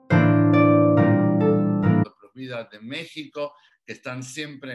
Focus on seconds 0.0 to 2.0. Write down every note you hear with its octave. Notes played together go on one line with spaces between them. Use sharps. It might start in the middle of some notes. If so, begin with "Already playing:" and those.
Already playing: C4
A2 E3 A#3 D4 C5
D5
A#2 G3 C4 A#4
A4
A2 E3 A#3 D4 A#4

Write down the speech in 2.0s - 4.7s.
de Prosvida de México que están siempre